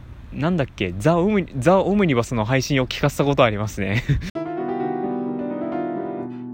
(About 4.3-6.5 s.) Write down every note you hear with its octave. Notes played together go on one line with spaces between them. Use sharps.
D#3 E4
F4
G3 B3 F#4
G4
D#3 F#4
G3 B3
D#3
D4
G3 B3 D#4
E4
D#3 F4
G3 B3
B2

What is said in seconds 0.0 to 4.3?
なんだっけ、ザ・オムニ、ザ・オムニバスの配信を聞かせたことありますね。